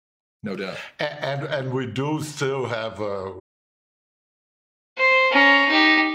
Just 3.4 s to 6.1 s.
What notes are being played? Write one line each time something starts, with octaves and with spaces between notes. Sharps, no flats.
C5
C#4 A#5
D#4 G4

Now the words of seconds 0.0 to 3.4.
no doubt. And and we do still have uh,